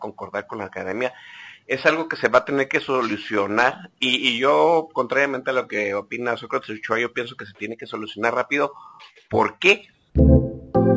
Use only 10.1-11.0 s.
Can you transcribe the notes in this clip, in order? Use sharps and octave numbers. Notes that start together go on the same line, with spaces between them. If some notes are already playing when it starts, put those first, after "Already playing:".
D2 C3 E3 A3 C4
A2 F3 C4 G4